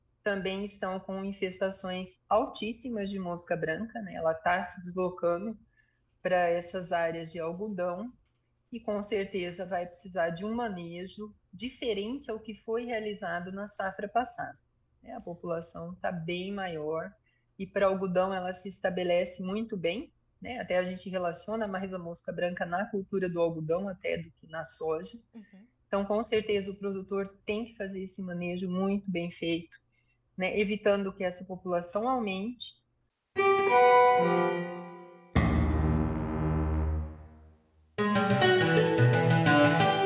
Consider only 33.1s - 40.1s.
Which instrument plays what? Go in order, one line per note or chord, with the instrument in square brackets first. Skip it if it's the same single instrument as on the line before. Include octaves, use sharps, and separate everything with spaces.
[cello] G4
B4 F#5
F3 G4
[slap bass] A#1 A2 [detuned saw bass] D#2
[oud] G#3
G3
C3
F#4
E3
A4
B2
E3
E3
D3
E3
G4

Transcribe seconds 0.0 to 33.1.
também estão com infestações altíssimas de mosca branca, né? Ela está se deslocando para essas áreas de algodão e com certeza vai precisar de um manejo diferente ao que foi realizado na safra passada. Né? A população está bem maior e para algodão ela se estabelece muito bem, né? Até a gente relaciona mais a mosca branca na cultura do algodão até do que na soja. Uhum. Então, com certeza, o produtor tem que fazer esse manejo muito bem feito né, evitando que essa população aumente